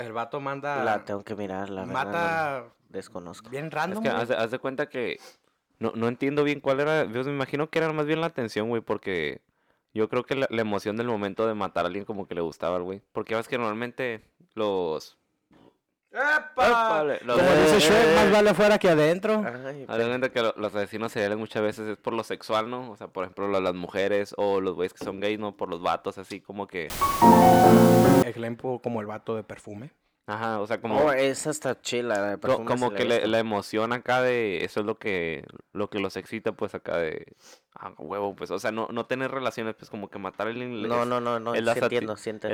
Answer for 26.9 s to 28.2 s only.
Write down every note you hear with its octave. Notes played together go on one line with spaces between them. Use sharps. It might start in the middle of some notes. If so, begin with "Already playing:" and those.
C#6
A#2 F3 A3 C4 A#5
A5
F#5
F#5
A#2 F3 A3 C4
C#3 F#3 C4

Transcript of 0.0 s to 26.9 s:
El vato manda... La tengo que mirar, la Mata no- desconozco. bien Es random. que haz, de- haz de cuenta que No, no entiendo bien cuál era. Yo me imagino que era más bien la atención, güey, porque yo creo que la, la emoción del momento de matar a alguien como que le gustaba al güey. Porque ves que normalmente los. Los- Como dice Shrek, eh, más vale afuera que adentro. Ay, cuenta que lo- los asesinos seriales muchas veces es por lo sexual, ¿no? O sea, por ejemplo, la- las mujeres o los güeyes que son gays, ¿no? Por los vatos, así como que...